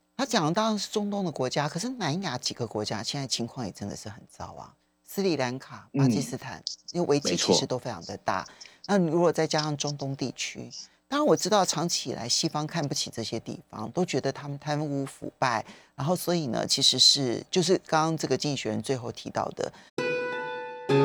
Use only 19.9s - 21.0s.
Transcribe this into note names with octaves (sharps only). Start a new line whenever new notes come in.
B4
A5
C#3 G#4 G#5 A5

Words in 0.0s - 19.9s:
他讲的当然是中东的国家，可是南亚几个国家现在情况也真的是很糟啊，斯里兰卡、巴基斯坦，因为危机其实都非常的大。那如果再加上中东地区，当然我知道长期以来西方看不起这些地方，都觉得他们贪污腐败，然后所以呢，其实是就是刚刚这个经济学人最后提到的，